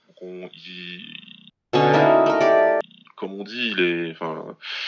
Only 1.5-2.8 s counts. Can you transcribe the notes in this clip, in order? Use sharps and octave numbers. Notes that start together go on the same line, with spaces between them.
B2 D3 C#4
A#3 D#4 E4 F#4
A3 A#4
G4 D5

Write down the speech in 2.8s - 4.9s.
comme on dit, il est. Enfin,